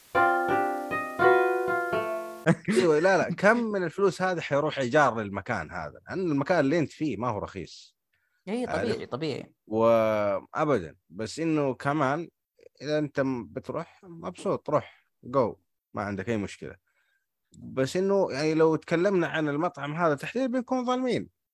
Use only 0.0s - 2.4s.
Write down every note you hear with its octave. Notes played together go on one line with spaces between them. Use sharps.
C4 F4 D5
D4 G4
D#5
F4 F#4 B4
F4
A3